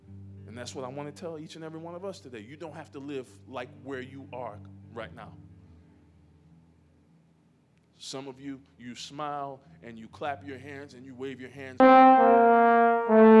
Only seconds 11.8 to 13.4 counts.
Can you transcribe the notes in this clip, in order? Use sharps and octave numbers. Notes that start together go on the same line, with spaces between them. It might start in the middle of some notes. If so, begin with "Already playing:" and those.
Already playing: C4
A#3
A3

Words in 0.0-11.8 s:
And that's what I want to tell each and every one of us today. You don't have to live like where you are right now. Some of you, you smile and you clap your hands and you wave your hands,